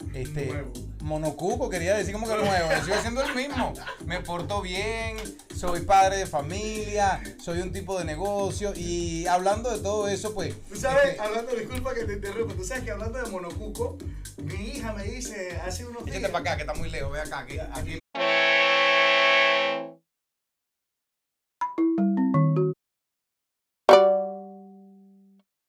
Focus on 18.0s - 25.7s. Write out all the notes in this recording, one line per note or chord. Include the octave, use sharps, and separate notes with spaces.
E3 A3 C4 C#5
B5
E4
G3
C4
D#3
F#4
G3 F#4 D5